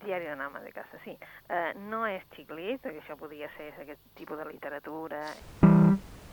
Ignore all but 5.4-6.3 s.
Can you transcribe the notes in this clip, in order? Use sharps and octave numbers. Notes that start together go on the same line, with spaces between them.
E3 G3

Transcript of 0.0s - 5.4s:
Diari d'una ama de casa, sí. Eh, no és xiclit, perquè això podria ser aquest tipus de literatura